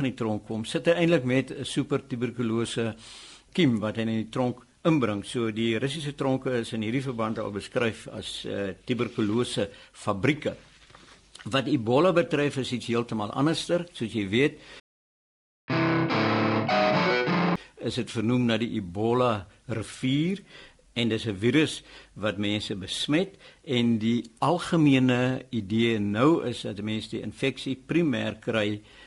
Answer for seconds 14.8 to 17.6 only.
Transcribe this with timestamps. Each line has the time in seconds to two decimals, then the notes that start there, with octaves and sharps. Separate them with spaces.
15.70 C3 E3
16.10 A2 D3 A#3 C4
16.69 D3 G3 D#5 F#5
16.93 D3 F3 C#5 D5 A5
17.06 F#4 B4
17.27 D3 F3 G3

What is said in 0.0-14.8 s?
in die tronk kom, sit hy eintlik met 'n super tuberkulose kiem wat hy in die tronk inbring. So die Russiese tronke is in hierdie verband al beskryf as uh, tuberkulose fabrieke. Wat Ebola betref is iets heeltemal anderster. Soos jy weet,